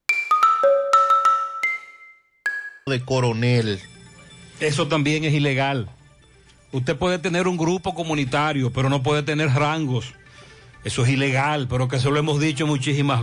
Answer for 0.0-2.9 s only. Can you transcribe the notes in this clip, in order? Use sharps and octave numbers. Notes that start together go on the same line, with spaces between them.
D7
D#6
E6
C#5
E6
E6
E6
C7
G#6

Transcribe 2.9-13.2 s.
de coronel. Eso también es ilegal. Usted puede tener un grupo comunitario, pero no puede tener rangos. Eso es ilegal, pero que eso lo hemos dicho muchísimas